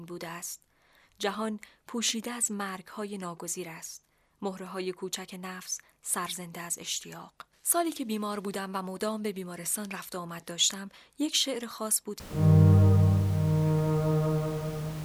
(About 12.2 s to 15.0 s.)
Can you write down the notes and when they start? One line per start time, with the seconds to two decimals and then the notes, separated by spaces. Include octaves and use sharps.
12.32 G2 D#3
13.24 D#3